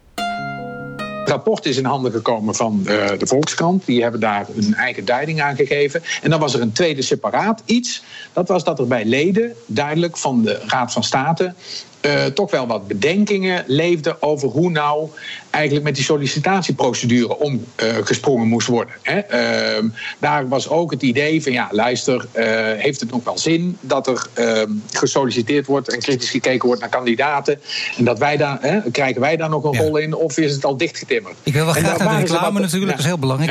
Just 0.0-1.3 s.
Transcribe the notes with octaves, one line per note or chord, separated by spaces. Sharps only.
G#3 F5
C#3
B3
C#3
G#3 D#5